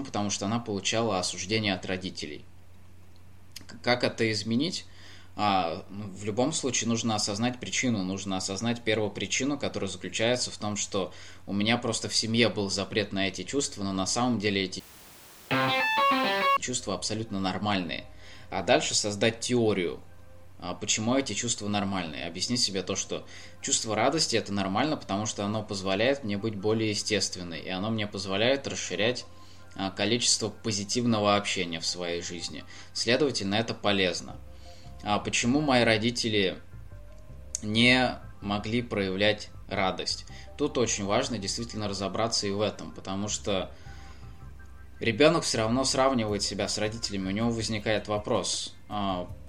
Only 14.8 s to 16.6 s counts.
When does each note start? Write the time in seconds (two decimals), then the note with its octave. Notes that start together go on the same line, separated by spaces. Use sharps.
15.52 C3
15.68 C4
15.80 A5
15.98 C#5
16.11 C4
16.23 G3
16.42 C#5